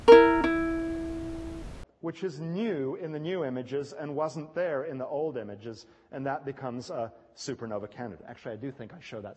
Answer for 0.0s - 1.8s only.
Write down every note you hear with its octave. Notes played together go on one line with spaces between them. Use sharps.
E4 A#4
E4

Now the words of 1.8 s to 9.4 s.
which is new in the new images and wasn't there in the old images, and that becomes a supernova candidate. Actually, I do think I show that